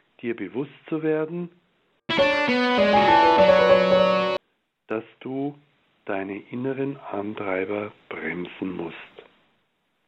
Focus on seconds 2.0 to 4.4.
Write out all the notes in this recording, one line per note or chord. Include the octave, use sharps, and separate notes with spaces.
E4
D4 C#5
B3
G#3 D5
G#5
F#3
E3 A5
B4
F#3 D5
C#5
B4
C#5
C#5
D5